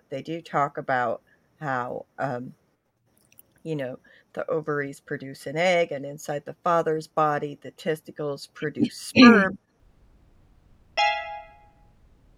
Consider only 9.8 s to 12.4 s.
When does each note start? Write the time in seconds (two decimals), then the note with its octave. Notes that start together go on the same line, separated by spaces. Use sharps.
10.97 E5 F5 G#5